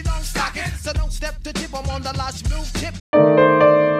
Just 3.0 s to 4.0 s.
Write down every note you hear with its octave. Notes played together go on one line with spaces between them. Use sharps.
D#3 A3 D#4 D5
C5
D5